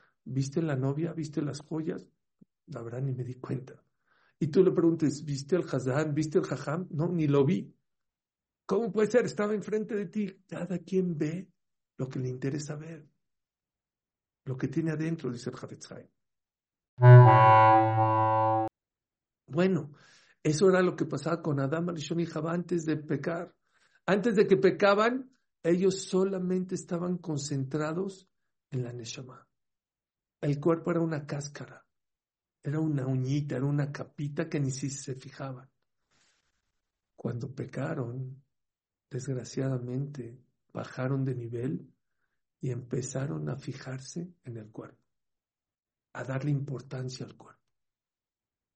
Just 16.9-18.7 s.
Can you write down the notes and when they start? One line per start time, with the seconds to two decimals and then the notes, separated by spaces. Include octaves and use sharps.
17.01 B2
17.24 A2
17.94 A2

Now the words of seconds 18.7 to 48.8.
Bueno, eso era lo que pasaba con Adán, Arishon y Jabá antes de pecar. Antes de que pecaban, ellos solamente estaban concentrados en la Neshama. El cuerpo era una cáscara. Era una uñita, era una capita que ni si se fijaban. Cuando pecaron, desgraciadamente, bajaron de nivel y empezaron a fijarse en el cuerpo, a darle importancia al cuerpo.